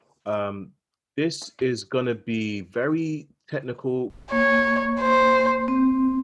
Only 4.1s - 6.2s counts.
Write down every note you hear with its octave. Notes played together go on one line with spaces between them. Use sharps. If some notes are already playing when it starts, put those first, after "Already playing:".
A#3 C#5
C5
C4